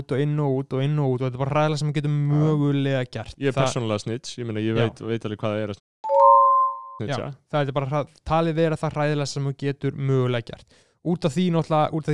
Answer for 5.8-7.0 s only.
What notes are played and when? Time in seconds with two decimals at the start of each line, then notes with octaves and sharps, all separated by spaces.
6.04 A5
6.09 C#5
6.14 A#5
6.20 C6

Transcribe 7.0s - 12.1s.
snitcha. Það er bara talið vera það ræðilega sem þú getur mögulega gert út af því náttúrulega, út af